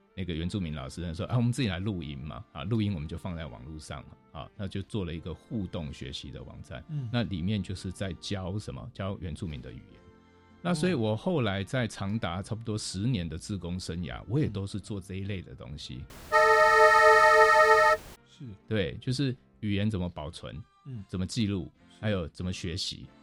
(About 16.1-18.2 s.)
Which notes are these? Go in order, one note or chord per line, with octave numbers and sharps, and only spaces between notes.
A4 D#5